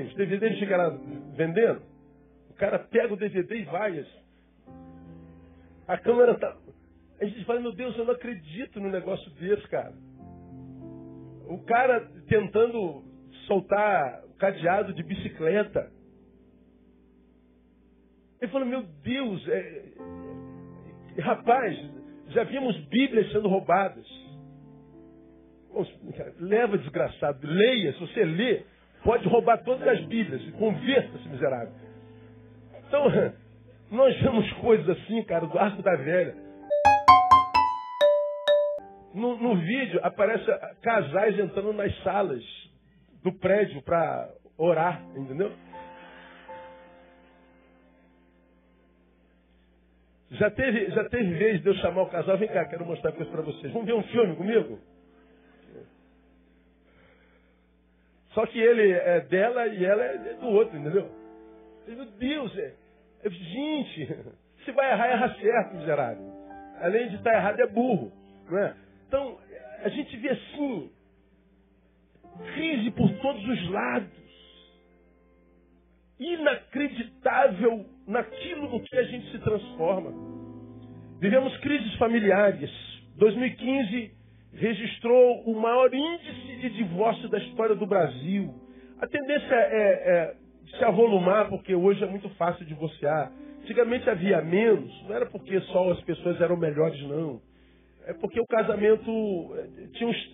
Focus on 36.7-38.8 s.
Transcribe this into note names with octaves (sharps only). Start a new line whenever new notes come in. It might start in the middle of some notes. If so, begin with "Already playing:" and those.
Already playing: D5
G#5
F#5 C6
C6
A5 B5
D5
D5